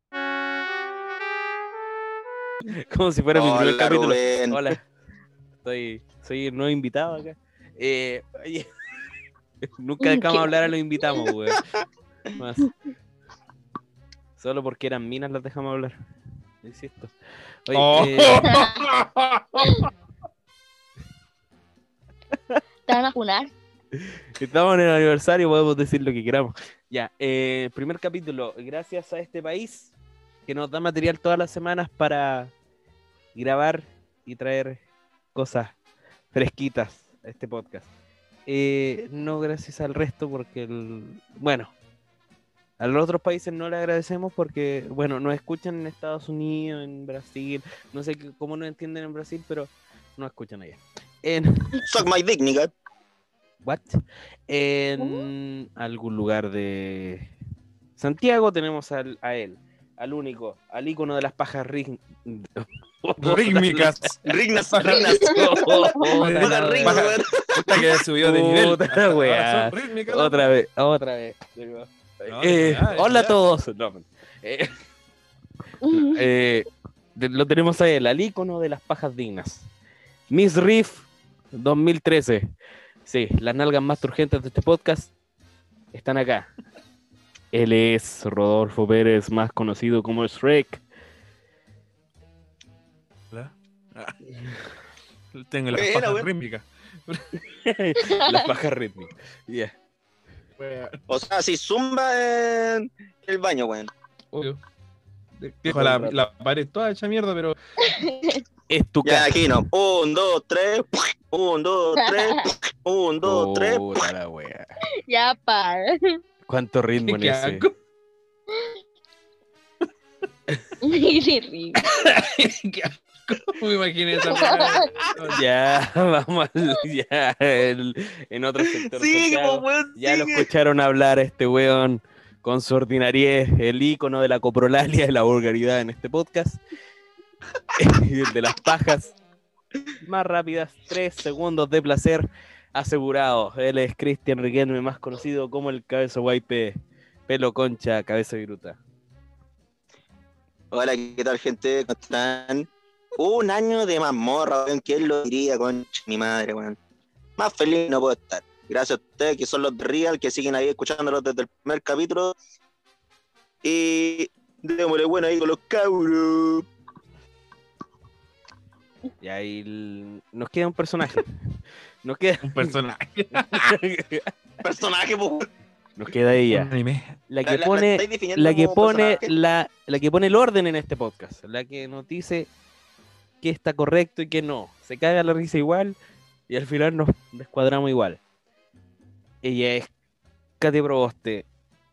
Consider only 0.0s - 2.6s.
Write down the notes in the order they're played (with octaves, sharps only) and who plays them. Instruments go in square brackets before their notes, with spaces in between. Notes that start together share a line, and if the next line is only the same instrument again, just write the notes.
[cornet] C#4 [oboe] F#4
[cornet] G4
[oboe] F#4
[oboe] G4 [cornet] G#4
[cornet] A4
B4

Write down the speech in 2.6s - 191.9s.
como si fuera mi primer Hola, capítulo. Rubén. Hola, estoy, soy el nuevo invitado acá. Eh, oye, nunca dejamos hablar a los invitados, weón. Más. Solo porque eran minas las dejamos hablar. Insisto. Oye, Oh. eh, ¿Te van a junar? estamos en el aniversario, podemos decir lo que queramos. Ya, eh, primer capítulo. Gracias a este país que nos da material todas las semanas para grabar y traer cosas fresquitas a este podcast. Eh, no gracias al resto porque, el- bueno, a los otros países no le agradecemos porque, bueno, nos escuchan en Estados Unidos, en Brasil, no sé cómo nos entienden en Brasil, pero no escuchan allá. En, Suck my dick, nigga. What? En algún lugar de Santiago tenemos al- a él, al único, al ícono de las pajas rig- Rítmicas. Rignas, rignas. Weón. Puta que subió de nivel. Rítmicas, Otra vez, otra vez. No, Eh, ya, ya, hola a todos. No. Eh, eh, de- lo tenemos a él, al ícono de las pajas dignas. Miss Riff 2013. Sí, las nalgas más turgentes de este podcast están acá. Él es Rodolfo Pérez, más conocido como Shrek. Hola. Ah. Tengo la Buena, paja weón. rítmica. las pajas rítmicas. Yeah. O sea, si zumba en el baño, weón. Obvio. Dejo la, la pared toda hecha mierda, pero Es tu Ya, casa. aquí no. Un, dos, tres. Un, dos, tres. Un, dos, tres. Puta la wea. ya, para. ¿Cuánto ritmo en ese? Qué asco. Me imaginé esa. Ya, vamos ya, el- en otro sector. Sí, Santiago. po, weón. Ya lo sigue. escucharon hablar a este weón con su ordinariez, el ícono de la coprolalia y la vulgaridad en este podcast. y el de las pajas más rápidas, tres segundos de placer asegurados. Él es Cristian Riquelme, más conocido como el Cabeza Guaype, pelo concha, cabeza viruta. Hola, ¿qué tal, gente? ¿Cómo están? Un año de mazmorra, weón. ¿Quién lo diría, con mi madre, weón? Más feliz no puedo estar. Gracias a ustedes, que son los de Real, que siguen ahí escuchándolos desde el primer capítulo. Y démosle bueno ahí con los cabros. Y ahí el- nos queda un personaje. Nos queda, Un personaje. Personaje, po. nos queda ella. La que la- pone, la que pone la, la que pone el orden en este podcast, la que nos dice qué está correcto y qué no. Se caga la risa igual y al final nos descuadramos igual. Ella es Katy Proboste,